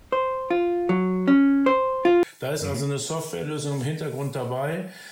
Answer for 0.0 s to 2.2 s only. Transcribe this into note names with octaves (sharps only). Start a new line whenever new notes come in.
C5
F4
F#3
C#4
C5
F4